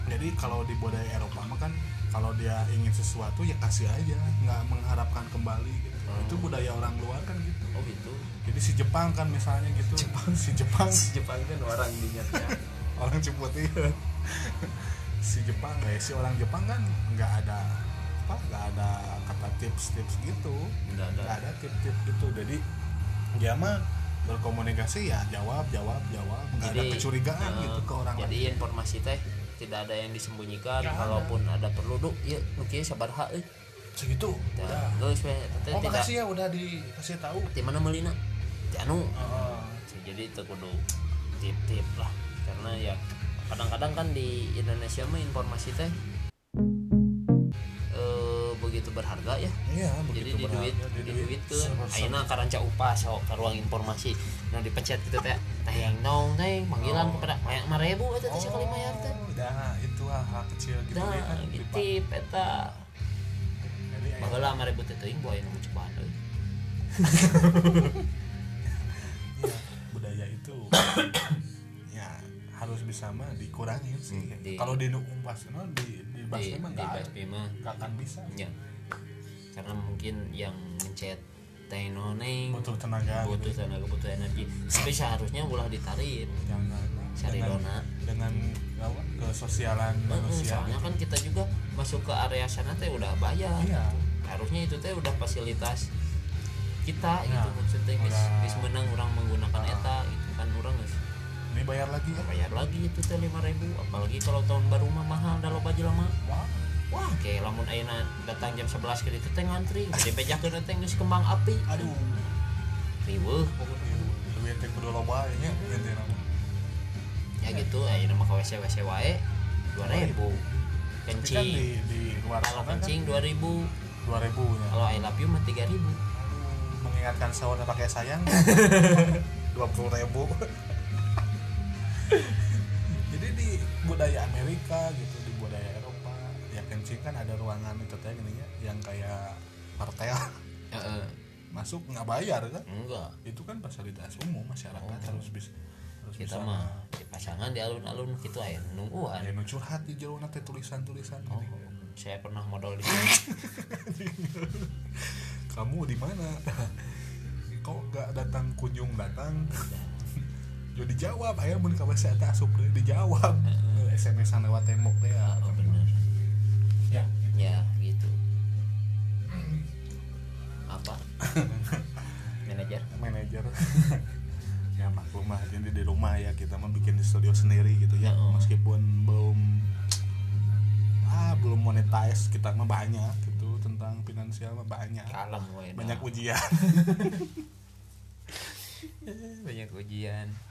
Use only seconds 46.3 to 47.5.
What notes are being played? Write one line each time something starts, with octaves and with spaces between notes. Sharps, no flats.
C#2 B2 G#3
C#2 B2 G#3
C3 F3 A#3 D4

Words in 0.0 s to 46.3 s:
Jadi kalau di budaya Eropa mah kan kalau dia ingin sesuatu ya kasih aja. Nggak mengharapkan kembali gitu. Hmm. itu budaya orang luar kan gitu. Oh gitu. Jadi si Jepang kan misalnya gitu. Si Jepang. Jepang kan orang dinyatnya orang Ciputi si Jepang eh si orang Jepang kan nggak ada apa nggak ada kata tips-tips gitu. Nggak ada. Ada tips-tips gitu. Jadi dia mah berkomunikasi ya jawab jawab jawab. Nggak ada kecurigaan eh, gitu ke orang jadi lain. informasi teh tidak ada yang disembunyikan ada. kalaupun ada perlu duk ya nu kieu sabaraha euy segitu Tah, geus we teh oh tidak makasih ya udah dikasih tahu. Di mana meulina di anu. Oh, jadi itu kudu tip-tip lah. Karena ya kadang-kadang kan di Indonesia mah informasi teh